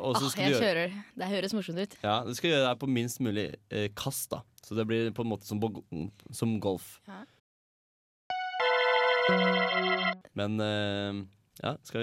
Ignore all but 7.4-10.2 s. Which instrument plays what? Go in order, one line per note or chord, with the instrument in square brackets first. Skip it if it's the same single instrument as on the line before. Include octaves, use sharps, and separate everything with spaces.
[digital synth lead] F#5
[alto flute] B4 [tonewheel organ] E5 F5 C6 [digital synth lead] A5
[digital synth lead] F#3